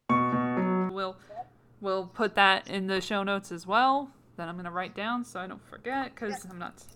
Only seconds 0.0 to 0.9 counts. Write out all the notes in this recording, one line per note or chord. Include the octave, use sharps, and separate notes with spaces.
B2 C#6
B2
F#3